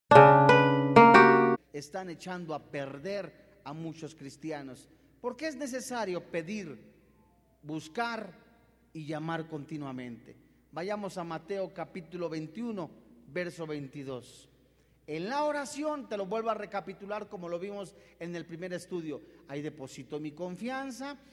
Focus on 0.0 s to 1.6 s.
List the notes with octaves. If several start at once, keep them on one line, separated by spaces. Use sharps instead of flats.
C#3 D4
B4
A#3
F#4 G4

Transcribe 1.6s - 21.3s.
están echando a perder a muchos cristianos. Porque es necesario pedir, buscar y llamar continuamente. Vayamos a Mateo capítulo 21, verso 22. En la oración, te lo vuelvo a recapitular como lo vimos en el primer estudio, ahí deposito mi confianza,